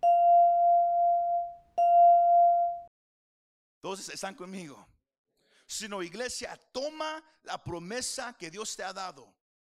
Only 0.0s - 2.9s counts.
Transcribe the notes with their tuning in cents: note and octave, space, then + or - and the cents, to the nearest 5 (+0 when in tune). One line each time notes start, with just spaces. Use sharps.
F5 -15
F5 -15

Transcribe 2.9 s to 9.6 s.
Entonces, ¿están conmigo? Sino, iglesia, toma la promesa que Dios te ha dado